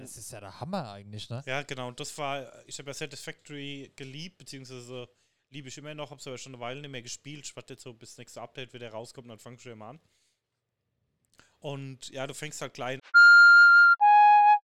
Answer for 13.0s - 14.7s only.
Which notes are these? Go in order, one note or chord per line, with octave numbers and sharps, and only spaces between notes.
F6
G#5